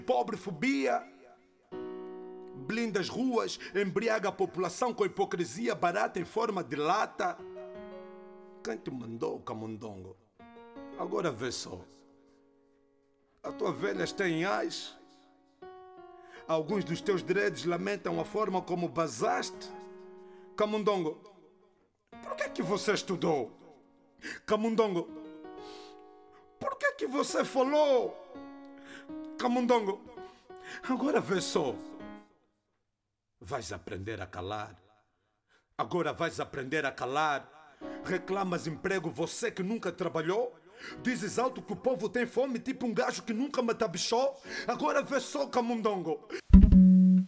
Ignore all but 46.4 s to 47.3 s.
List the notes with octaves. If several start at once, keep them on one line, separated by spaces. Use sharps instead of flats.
G3
G#3
F#3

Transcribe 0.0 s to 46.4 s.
pobre-fobia? Blinda as ruas, embriaga a população com hipocrisia barata em forma de lata. Quem te mandou, camundongo? Agora vê só. A tua velha está em ais. Alguns dos teus dreads lamentam a forma como basaste. Camundongo, por que é que você estudou? Camundongo, por que que você falou? Camundongo, agora vê só. Vais aprender a calar. Agora vais aprender a calar. Reclamas emprego você que nunca trabalhou? Dizes alto que o povo tem fome, tipo um gajo que nunca me tabichou? Agora vê só, Camundongo.